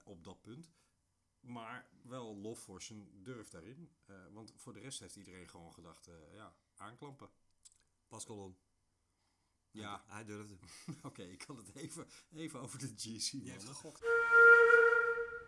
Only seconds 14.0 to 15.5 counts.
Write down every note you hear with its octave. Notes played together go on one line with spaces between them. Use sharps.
A#4